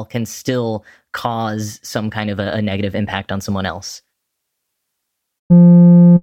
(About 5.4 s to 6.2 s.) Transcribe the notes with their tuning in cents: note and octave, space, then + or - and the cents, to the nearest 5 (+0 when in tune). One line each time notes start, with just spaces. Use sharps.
F3 -5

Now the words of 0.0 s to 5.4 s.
can still cause some kind of a, a negative impact on someone else